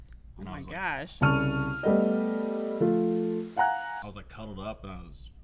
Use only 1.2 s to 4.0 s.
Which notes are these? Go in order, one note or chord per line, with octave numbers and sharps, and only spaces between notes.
C2 C#3 A5 C#6 F6 D#7
G3 A3 B3 D#5
F3 A3 F4
F5 F#5 G#5 A#5 F#6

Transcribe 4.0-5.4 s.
I was like cuddled up, and I was